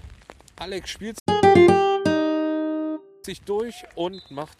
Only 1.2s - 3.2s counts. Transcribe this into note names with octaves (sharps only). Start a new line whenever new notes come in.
G#4
G4
F4
G4
D#4